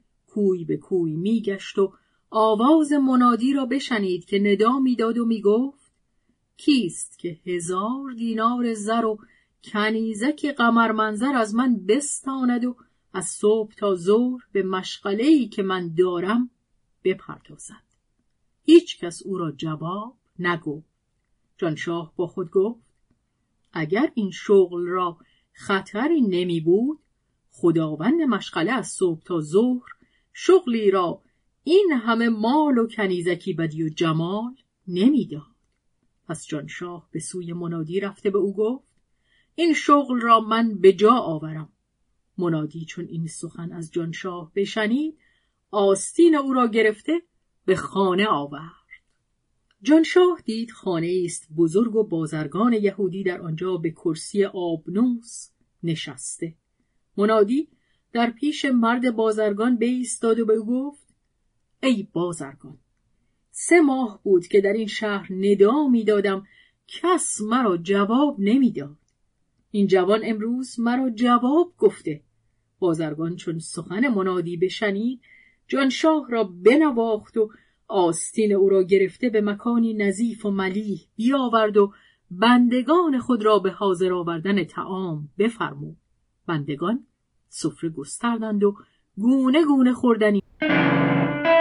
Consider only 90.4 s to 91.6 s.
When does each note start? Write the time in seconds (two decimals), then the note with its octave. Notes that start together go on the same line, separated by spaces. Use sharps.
90.62 D#4
90.69 F#2 C#3 E3 D4
91.45 E4